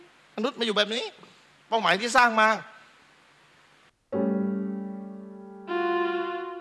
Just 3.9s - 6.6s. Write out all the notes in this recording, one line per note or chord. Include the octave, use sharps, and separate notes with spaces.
G3 A3 C#4
F4 F#4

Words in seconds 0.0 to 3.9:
มนุษย์มาอยู่แบบนี้เป้าหมายที่สร้างมา